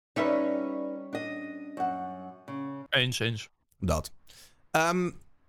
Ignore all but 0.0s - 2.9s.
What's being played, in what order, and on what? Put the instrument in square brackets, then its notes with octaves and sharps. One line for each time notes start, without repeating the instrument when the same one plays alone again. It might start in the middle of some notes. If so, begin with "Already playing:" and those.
[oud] G3 C#4 E5 [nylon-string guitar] D#4 B4
[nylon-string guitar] D4 D#5
F#2 F#5
C#3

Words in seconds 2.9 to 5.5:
Eens, eens. Dat. Ehm,